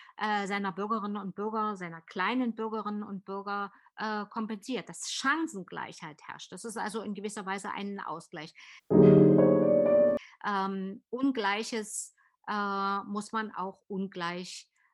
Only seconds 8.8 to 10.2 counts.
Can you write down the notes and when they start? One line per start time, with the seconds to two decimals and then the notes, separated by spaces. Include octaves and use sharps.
8.90 D3 F#3 A#3 D#4 G4 G#4
9.28 C5
9.38 C#5
9.62 D5
9.86 D5